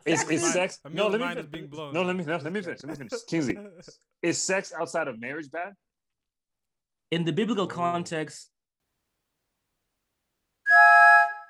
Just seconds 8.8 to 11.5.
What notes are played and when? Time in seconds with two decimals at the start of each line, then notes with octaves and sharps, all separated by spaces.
10.66 G#6
10.69 F5
10.73 E6
10.76 G#5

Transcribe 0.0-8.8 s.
Is, is sex? No, let me mind is fin- being blown. No, let me no, let me finish. Let me finish. Kingsley, is sex outside of marriage bad? In the biblical context,